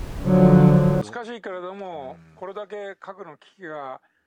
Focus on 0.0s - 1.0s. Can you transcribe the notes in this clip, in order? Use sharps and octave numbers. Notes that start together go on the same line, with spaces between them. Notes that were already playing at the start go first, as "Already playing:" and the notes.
D3 F3 F#3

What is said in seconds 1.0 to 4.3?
ん、難しいけれども、うん、これだけ核の危機が